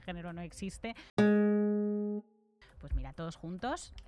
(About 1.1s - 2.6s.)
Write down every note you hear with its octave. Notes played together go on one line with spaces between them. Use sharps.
G#3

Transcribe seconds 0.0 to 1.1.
género no existe,